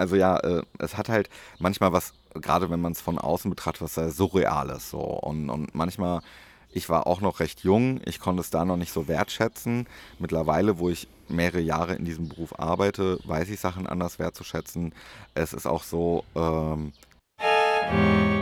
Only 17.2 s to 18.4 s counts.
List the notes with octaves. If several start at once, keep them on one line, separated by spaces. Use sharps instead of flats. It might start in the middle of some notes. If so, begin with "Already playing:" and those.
A4 D#5 F5 G#5
E2 G#2 G4 C#5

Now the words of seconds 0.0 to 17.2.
Also ja, äh, es hat halt manchmal was, gerade wenn man es von außen betrachtet, was sehr Surreales so. Und, und manchmal, ich war auch noch recht jung, ich konnte es da noch nicht so wertschätzen. Mittlerweile, wo ich mehrere Jahre in diesem Beruf arbeite, weiß ich Sachen anders wertzuschätzen. Es ist auch so, ähm,